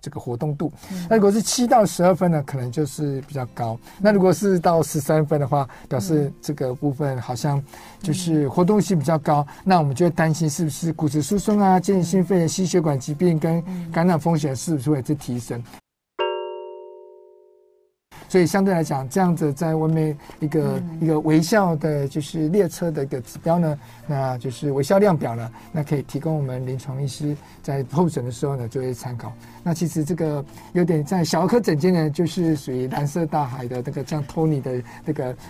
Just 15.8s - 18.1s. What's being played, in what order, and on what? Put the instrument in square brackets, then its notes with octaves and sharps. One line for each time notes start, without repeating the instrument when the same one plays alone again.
[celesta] F#4 G#4 B4 D5 A#5 F7